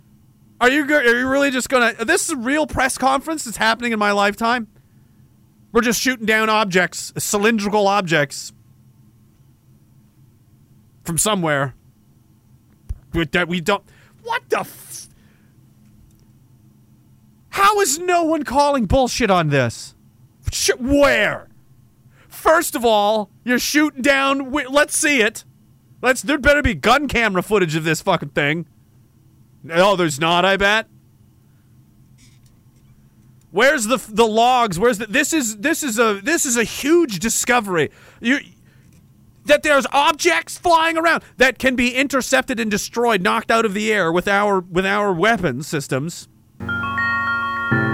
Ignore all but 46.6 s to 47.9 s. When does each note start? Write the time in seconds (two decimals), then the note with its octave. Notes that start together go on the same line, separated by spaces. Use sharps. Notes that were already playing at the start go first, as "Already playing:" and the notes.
Already playing: F#2 A#2
46.69 F6
46.83 C#6
46.98 A#6
47.13 C#6
47.27 F6
47.43 C#6
47.57 A#6
47.71 A2 C3 A6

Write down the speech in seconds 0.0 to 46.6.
Are you are you really just gonna? This is a real press conference that's happening in my lifetime. We're just shooting down objects, cylindrical objects from somewhere. With that we don't. What the? F- How is no one calling bullshit on this? Sh- where? First of all, you're shooting down. wi- let's see it. Let's. There better be gun camera footage of this fucking thing. No, there's not. I bet. Where's the the logs? Where's the? This is this is a this is a huge discovery. You that there's objects flying around that can be intercepted and destroyed, knocked out of the air with our with our weapon systems.